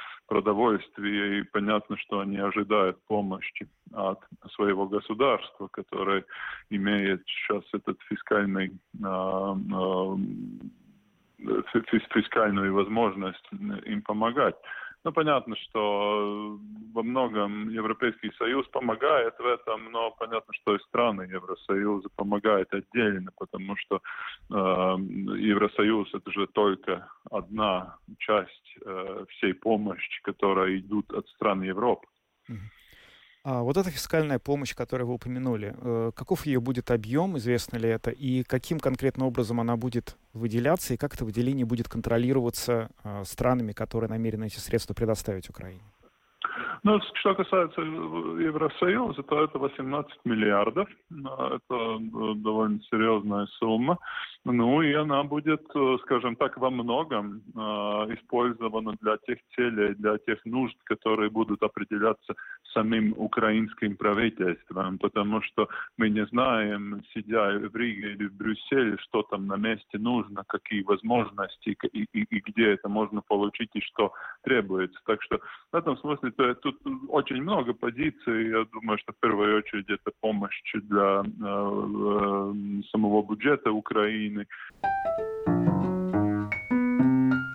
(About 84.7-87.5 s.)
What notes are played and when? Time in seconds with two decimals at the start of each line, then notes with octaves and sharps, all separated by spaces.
84.84 G5
85.05 E5
85.18 A4
85.46 A#1
85.66 F#1
85.83 F#3
86.13 G#2
86.52 C#7
86.71 B3
86.99 C3
87.31 F6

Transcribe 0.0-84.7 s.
продовольствия, и понятно, что они ожидают помощи от своего государства, которое имеет сейчас этот фискальный фискальную возможность им помогать. Ну, понятно, что во многом Европейский Союз помогает в этом, но понятно, что и страны Евросоюза помогают отдельно, потому что э, Евросоюз это же только одна часть э, всей помощи, которая идут от стран Европы. А вот эта фискальная помощь, которую вы упомянули, э, каков ее будет объем, известно ли это, и каким конкретно образом она будет выделяться, и как это выделение будет контролироваться э, странами, которые намерены эти средства предоставить Украине? Ну, что касается Евросоюза, то это 18 миллиардов. Это э, довольно серьезная сумма. Ну, и она будет, скажем так, во многом использована для тех целей, для тех нужд, которые будут определяться самим украинским правительством, потому что мы не знаем, сидя в Риге или в Брюсселе, что там на месте нужно, какие возможности и, и, и где это можно получить и что требуется. Так что в этом смысле то, тут очень много позиций. Я думаю, что в первую очередь это помощь для э, э, самого бюджета Украины,